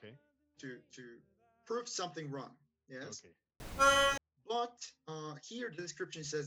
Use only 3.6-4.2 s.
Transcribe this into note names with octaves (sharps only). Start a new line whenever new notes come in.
C#4